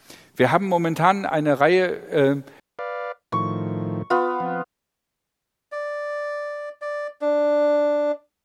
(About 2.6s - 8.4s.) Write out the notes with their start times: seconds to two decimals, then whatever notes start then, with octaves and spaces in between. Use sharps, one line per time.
2.79 B4 D5 F5
3.32 A2 D#3 F3 C#6
4.10 B3 F4
4.40 F3 C4
5.72 D5
6.82 D5
7.21 D4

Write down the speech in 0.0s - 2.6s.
Wir haben momentan eine Reihe, äh,